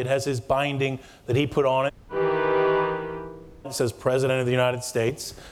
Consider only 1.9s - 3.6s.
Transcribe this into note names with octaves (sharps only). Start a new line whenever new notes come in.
D#3 E3 G4 B4